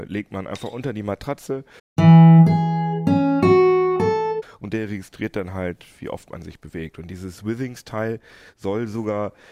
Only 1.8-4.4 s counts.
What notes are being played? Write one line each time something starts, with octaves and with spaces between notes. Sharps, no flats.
E3
G#4
C#4
F#4
A4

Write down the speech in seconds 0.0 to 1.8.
äh, legt man einfach unter die Matratze